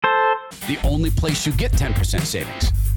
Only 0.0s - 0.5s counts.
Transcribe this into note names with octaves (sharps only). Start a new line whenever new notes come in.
A4 C5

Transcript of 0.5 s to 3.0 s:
The only place you get 10% savings